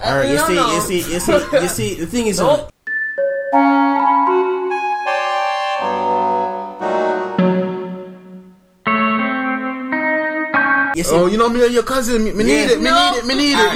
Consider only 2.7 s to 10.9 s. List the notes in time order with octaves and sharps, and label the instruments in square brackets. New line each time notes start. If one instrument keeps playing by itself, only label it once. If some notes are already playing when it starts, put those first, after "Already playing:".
[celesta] A6
C#5
[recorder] C#4 [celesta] F5 G#5 A#5
[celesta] A5 B5
[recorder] F#4 [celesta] C6
[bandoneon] G#5
C#5 D5 G5 A5 C6
G2 F#3 B3
A#2 F#3 G3 A3 D#4 F#4
[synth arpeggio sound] F#3
[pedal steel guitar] A3 C#5
C4
D#4
C#4 G#5 C#6 G6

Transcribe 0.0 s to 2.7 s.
All right, you see, you see, you see, you see. The thing is, Nope.